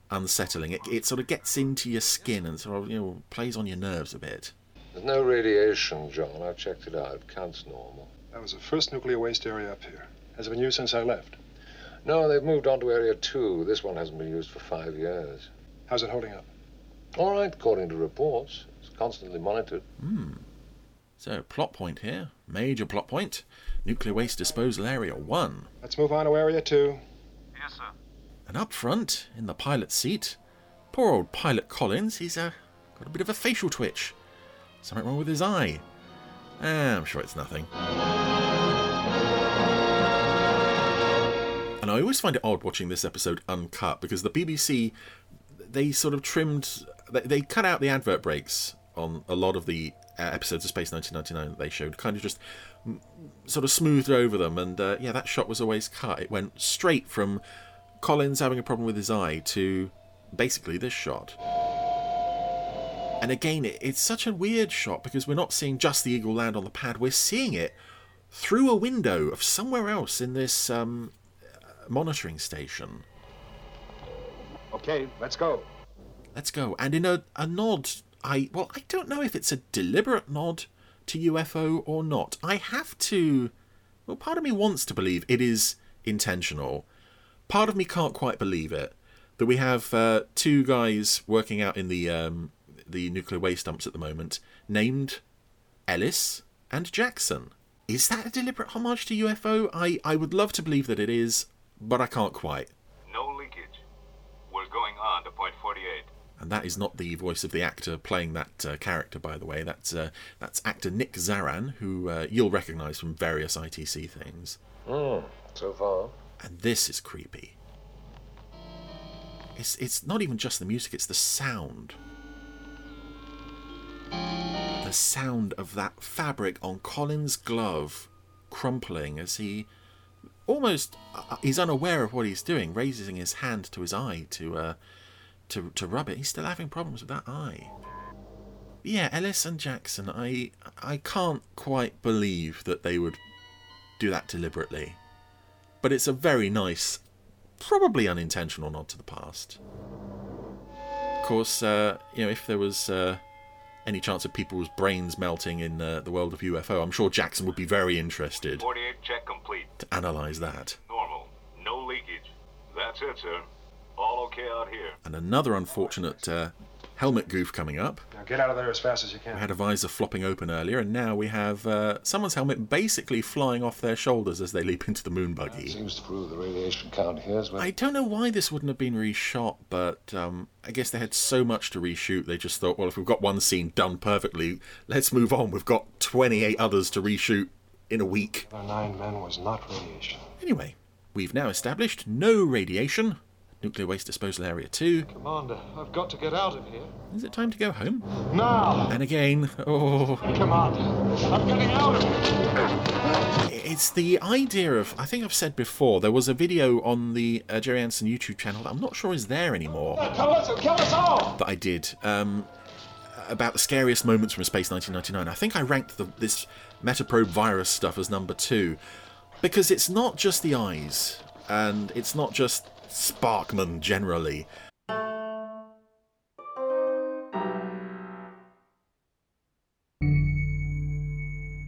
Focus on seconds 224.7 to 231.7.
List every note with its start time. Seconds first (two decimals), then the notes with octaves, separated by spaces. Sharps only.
224.89 A3
226.38 D5
226.56 C4
226.70 D#4
226.87 D#4
227.33 B1 G3 F#4 G4 E5 A#5
230.01 G1 F2 D3 C#7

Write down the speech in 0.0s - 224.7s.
unsettling. It, it sort of gets into your skin and sort of you know plays on your nerves a bit. There's no radiation, John. I've checked it out. Counts normal. That was the first nuclear waste area up here. Has it been used since I left? No, they've moved on to Area 2. This one hasn't been used for five years. How's it holding up? All right, according to reports. It's constantly monitored. Hmm. So plot point here, major plot point. Nuclear waste disposal area one. Let's move on to Area 2. Yes, sir. And up front, in the pilot seat, poor old pilot Collins, he's uh, got a bit of a facial twitch. Something wrong with his eye. Ah, I'm sure it's nothing. And I always find it odd watching this episode uncut because the BBC, they sort of trimmed, they, cut out the advert breaks on a lot of the uh, episodes of Space 1999 that they showed, kind of just sort of smoothed over them. And uh, yeah, that shot was always cut. It went straight from Collins having a problem with his eye to basically this shot. And again, it, it's such a weird shot because we're not seeing just the eagle land on the pad, we're seeing it through a window of somewhere else in this um, monitoring station. Okay, let's go. Let's go. And in a, a nod, I well, I don't know if it's a deliberate nod to UFO or not? I have to. Well, part of me wants to believe it is intentional. Part of me can't quite believe it. That we have uh, two guys working out in the um, the nuclear waste dumps at the moment, named Ellis and Jackson. Is that a deliberate homage to UFO? I, I would love to believe that it is, but I can't quite. No leakage. We're going on to point 48. And that is not the voice of the actor playing that uh, character, by the way. That's uh, that's actor Nick Zaran, who uh, you'll recognise from various ITC things. Hmm, so far. And this is creepy. It's it's not even just the music; it's the sound. The sound of that fabric on Colin's glove crumpling as he almost uh, he's unaware of what he's doing, raising his hand to his eye to uh, to to rub it. He's still having problems with that eye. Yeah, Ellis and Jackson, I I can't quite believe that they would do that deliberately. But it's a very nice, probably unintentional nod to the past. Of course, uh, you know, if there was uh, any chance of people's brains melting in uh, the world of UFO, I'm sure Jackson would be very interested 48 check complete. to analyse that. Normal. No leakage. That's it, sir. All okay out here. And another unfortunate uh, helmet goof coming up. Now get out of there as fast as you We can. had a visor flopping open earlier, and now we have uh, someone's helmet basically flying off their shoulders as they leap into the moon buggy. Seems to prove the radiation count here as well. I don't know why this wouldn't have been reshot, but um, I guess they had so much to reshoot, they just thought, well, if we've got one scene done perfectly, let's move on. We've got 28 others to reshoot in a week. The nine men was not radiation. Anyway, we've now established no radiation. Nuclear waste disposal area 2. Commander, I've got to get out of here. Is it time to go home? Now! And again, oh. Commander, I'm getting out of here! It's the idea of, I think I've said before, there was a video on the uh, Gerry Anderson YouTube channel that I'm not sure is there anymore. Us, kill us all! that I did um, about the scariest moments from Space 1999. I think I ranked the, this Metaprobe virus stuff as number two because it's not just the eyes and it's not just Sparkman generally,